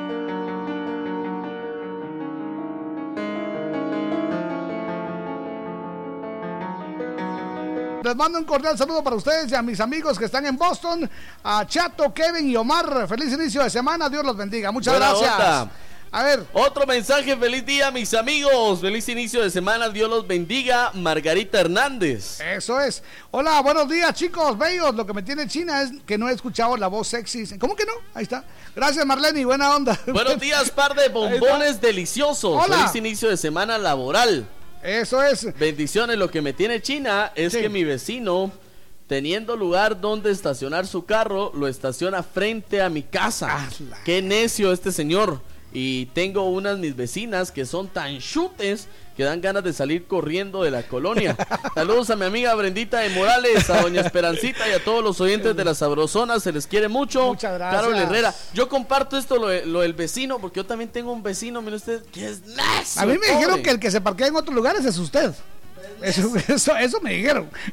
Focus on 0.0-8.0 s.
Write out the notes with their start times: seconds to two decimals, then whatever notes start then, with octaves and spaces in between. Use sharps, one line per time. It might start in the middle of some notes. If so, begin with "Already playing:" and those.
Already playing: F#3 D4
0.09 A#3
0.28 F#3
0.48 F#3
0.67 D4
0.87 A#3
1.06 F#3
1.24 F#3
1.44 D4
1.62 A#3
1.82 F#3
2.01 D#3
2.20 C#4
2.40 G#3
2.58 E4
2.78 D#3
2.97 C#4
3.17 G#3
3.36 E4
3.54 D#3
3.73 C#4
3.92 G#3
4.12 E4
4.31 F3
4.50 C#4
4.69 A3
4.88 F3
5.07 F3
5.26 C#4
5.46 A3
5.66 F3
5.84 F3
6.04 C#4
6.23 A3
6.42 F3
6.61 F#3
6.80 D#4
7.00 B3
7.18 F#3
7.38 F#3
7.56 D#4
7.76 B3